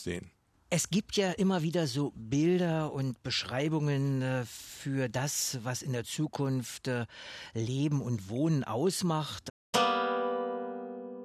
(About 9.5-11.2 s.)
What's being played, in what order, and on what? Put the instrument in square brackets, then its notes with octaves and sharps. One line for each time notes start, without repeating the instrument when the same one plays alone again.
[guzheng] G3 A#3 B3